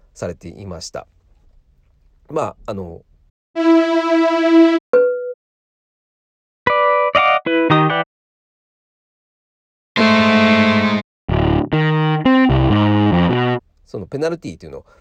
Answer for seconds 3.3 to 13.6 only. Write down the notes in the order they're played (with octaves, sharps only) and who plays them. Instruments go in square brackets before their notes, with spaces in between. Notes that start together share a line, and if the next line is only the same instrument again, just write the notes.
[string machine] E4
[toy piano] B4
[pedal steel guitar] B4 D5
D5 D#5 F5 F#5 D6
E4 B4
D#3 D#4 G4 D#6
E3 B4 D5 F#5 G5
[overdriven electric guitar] G#3 C5 [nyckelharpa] A3
[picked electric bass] D1
D#3
C4
C2
G#2
F2
B2